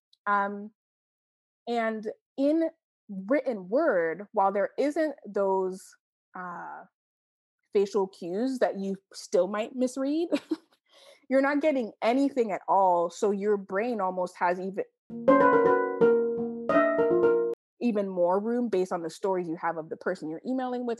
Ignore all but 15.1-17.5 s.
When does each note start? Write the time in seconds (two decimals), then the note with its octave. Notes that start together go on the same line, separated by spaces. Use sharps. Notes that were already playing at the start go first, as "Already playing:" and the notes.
Already playing: A#3
15.28 C#4 C5
15.40 B4
15.53 A#4
15.64 F#4 B4
16.01 A#3 A#4
16.38 A#3
16.69 D#5
16.74 D4 E5
16.98 A#4
17.11 F4
17.23 A#4